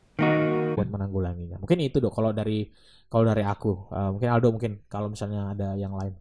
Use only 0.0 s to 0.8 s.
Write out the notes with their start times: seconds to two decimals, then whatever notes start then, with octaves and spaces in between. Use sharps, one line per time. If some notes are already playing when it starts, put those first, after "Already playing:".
0.19 D#3 A#3 D#4 F#4